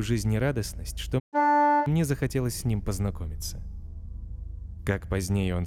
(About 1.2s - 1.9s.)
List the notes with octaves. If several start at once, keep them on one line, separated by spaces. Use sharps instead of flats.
D4